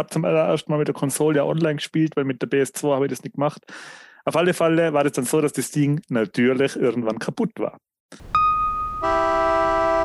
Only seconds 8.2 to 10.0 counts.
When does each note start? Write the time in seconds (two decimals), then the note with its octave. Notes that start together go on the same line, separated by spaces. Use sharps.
8.35 D#6
9.03 E4 G4 E5